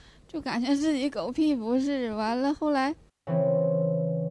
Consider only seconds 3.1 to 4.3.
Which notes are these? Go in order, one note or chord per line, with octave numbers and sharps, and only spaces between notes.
C#3 E3 C4